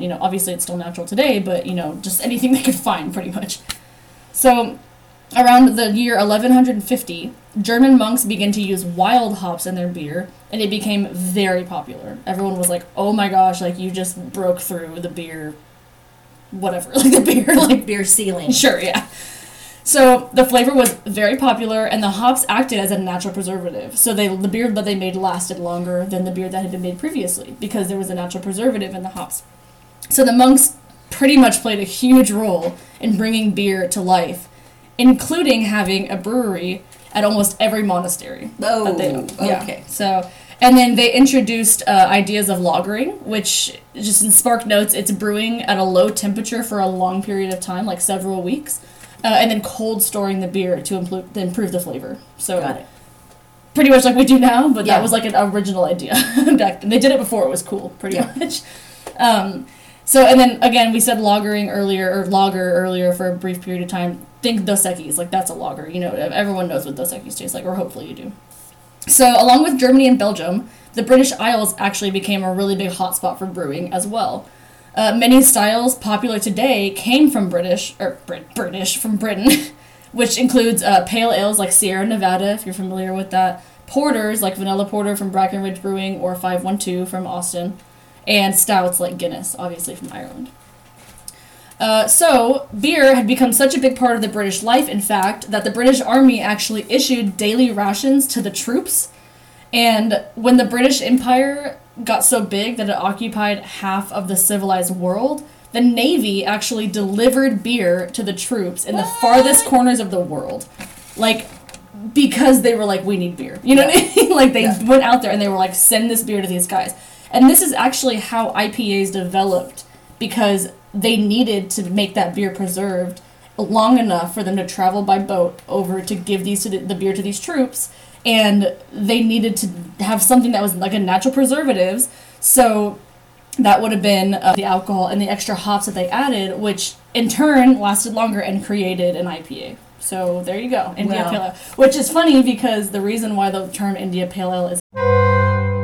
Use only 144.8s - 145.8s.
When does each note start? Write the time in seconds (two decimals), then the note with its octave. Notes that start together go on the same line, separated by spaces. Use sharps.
144.96 G2 B4 C5 F#5